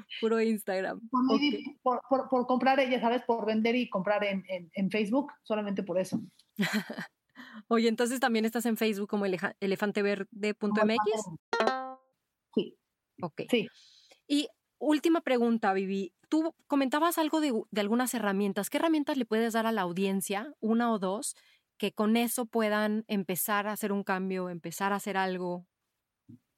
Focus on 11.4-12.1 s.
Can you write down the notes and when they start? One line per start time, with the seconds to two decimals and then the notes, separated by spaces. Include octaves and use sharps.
11.53 A#4
11.60 A3
11.67 C4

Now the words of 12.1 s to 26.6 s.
Sí. Ok. Sí. Y última pregunta, Vivi. Tú comentabas algo de, de algunas herramientas. ¿Qué herramientas le puedes dar a la audiencia, una o dos, que con eso puedan empezar a hacer un cambio, empezar a hacer algo?